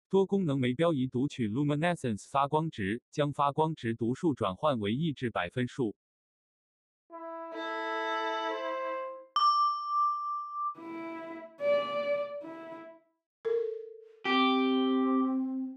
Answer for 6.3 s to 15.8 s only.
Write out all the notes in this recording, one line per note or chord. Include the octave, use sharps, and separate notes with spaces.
E4
E4 A4
C5
D6
E4
D5
E4
A4 A#4
C4 G4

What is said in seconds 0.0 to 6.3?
多功能酶标仪读取 Luminescence 发光值，将发光值读数转换为抑制百分数。